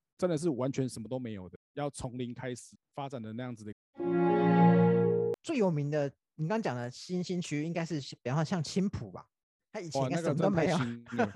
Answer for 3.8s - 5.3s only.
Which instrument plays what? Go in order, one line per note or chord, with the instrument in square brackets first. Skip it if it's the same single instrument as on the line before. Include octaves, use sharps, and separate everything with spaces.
[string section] A#2 F3 C#4 [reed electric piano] F4
[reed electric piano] F4
G#4
A#4
A#4
A#4
G#4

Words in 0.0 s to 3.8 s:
真的是完全什么都没有的，要从零开始发展的那样子的。